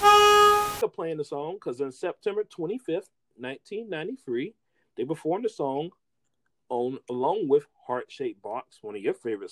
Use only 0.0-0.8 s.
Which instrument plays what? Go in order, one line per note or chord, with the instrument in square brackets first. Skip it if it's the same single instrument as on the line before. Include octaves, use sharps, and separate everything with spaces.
[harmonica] G#4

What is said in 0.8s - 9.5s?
of playing the song because on September 25th, 1993, they performed the song on along with Heart Shaped Box, one of your favorite